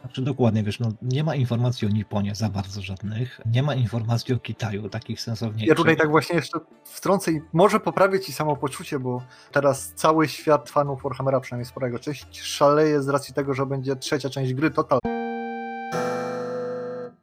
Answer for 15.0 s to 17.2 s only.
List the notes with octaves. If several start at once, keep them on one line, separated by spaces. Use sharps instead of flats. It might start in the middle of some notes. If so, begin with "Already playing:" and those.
A#3 G5
B2 F3 A3 B4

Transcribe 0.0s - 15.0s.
Znaczy dokładnie, wiesz, no, nie ma informacji o Nipponie za bardzo żadnych, nie ma informacji o Kitaju, takich sensowniejszych. Ja tutaj tak właśnie jeszcze wtrącę i może poprawię ci samopoczucie, bo teraz cały świat fanów Warhammera, przynajmniej sporego część, szaleje z racji tego, że będzie trzecia część gry Total